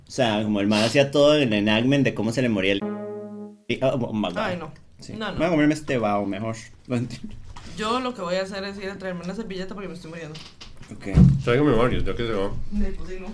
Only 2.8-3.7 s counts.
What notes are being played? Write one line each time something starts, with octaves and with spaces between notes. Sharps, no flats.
A2 G#3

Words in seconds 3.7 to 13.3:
hijo. Oh, God. Ay, no. Sí. No, no. Voy a comerme este bao mejor. Lo entiendo. Yo lo que voy a hacer es ir a traerme una servilleta porque me estoy muriendo. Ok. Tráigame varios, ya que se va. De pues sí, no.